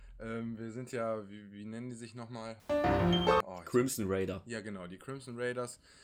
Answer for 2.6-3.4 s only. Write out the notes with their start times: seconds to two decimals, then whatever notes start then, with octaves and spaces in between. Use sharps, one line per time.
2.69 D4
2.84 C2 G2
2.99 A#1
3.13 G7
3.27 A4 C5 C#6 D#6